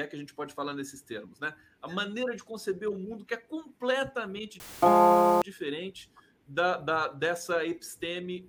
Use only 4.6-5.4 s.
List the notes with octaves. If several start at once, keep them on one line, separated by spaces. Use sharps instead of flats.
F3 G#3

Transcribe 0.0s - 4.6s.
é que a gente pode falar nesses termos, né? A maneira de conceber o mundo que é completamente